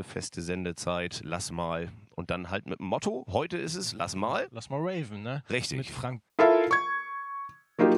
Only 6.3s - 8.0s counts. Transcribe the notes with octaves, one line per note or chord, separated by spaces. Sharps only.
E4 F4 A4 A#4 E5 F5
C#6 G#6
F#3 A#3 D#4 F4 G4